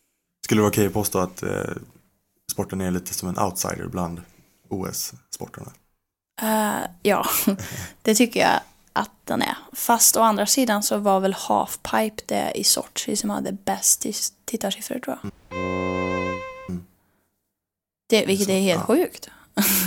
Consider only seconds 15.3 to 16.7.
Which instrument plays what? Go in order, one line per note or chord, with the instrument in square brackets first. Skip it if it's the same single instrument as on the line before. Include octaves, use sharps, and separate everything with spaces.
[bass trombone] F#2 [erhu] C5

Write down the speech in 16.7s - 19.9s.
Mm. Det, vilket är helt ja. sjukt.